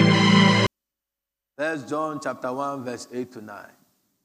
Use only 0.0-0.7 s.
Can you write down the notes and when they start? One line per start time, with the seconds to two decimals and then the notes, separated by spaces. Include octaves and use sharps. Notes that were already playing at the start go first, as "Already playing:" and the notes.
Already playing: A2 E3 G3 C6
0.09 B5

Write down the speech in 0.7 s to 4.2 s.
First John chapter 1 verse 8 to 9.